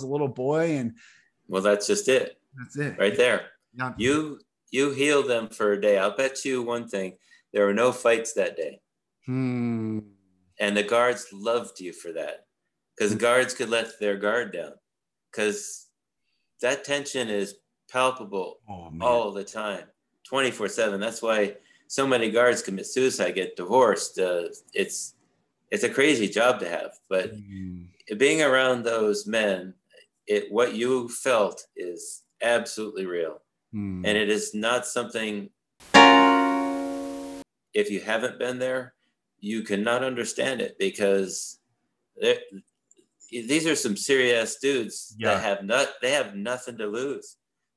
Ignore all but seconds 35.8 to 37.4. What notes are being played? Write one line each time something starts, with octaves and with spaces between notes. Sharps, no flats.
C#4 F4 F#4 A#4